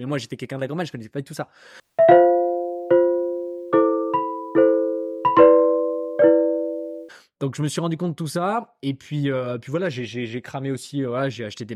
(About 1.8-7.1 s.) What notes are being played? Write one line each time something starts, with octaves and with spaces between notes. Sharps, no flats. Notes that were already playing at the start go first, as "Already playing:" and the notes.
E5
F4 C5 F5
F4 C5
E4 A4 C5 D6
B5
E4 A4 C5
B5
E4 B4 D5 C6
E4 B4 D5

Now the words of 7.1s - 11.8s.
Donc, je me suis rendu compte de tout ça. Et puis, euh, puis voilà, j'ai, j'ai, j'ai cramé aussi, euh, voilà, j'ai acheté des